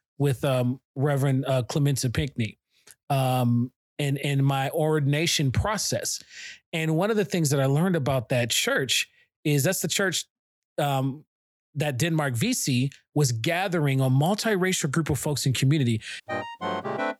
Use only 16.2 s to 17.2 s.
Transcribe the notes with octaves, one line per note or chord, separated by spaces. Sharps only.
G2 A#2 D#5 G5
A#5
G2 F3 F#3 A3 F#5 C6
A#2 C#3 G#3 A3 G4
A3 C4 D4 B4 E5 G5